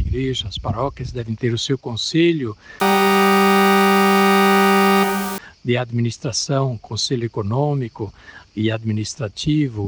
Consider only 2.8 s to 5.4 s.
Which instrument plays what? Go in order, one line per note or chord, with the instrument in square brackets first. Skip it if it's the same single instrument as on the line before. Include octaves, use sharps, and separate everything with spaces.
[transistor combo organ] G3 G4 F#5 A#5 D#6